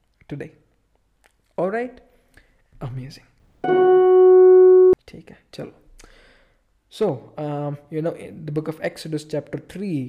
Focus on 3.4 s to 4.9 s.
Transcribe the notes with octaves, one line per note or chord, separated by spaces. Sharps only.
F#4 F#5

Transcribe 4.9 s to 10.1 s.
ठीक है, चलो। So you know the book of Exodus chapter three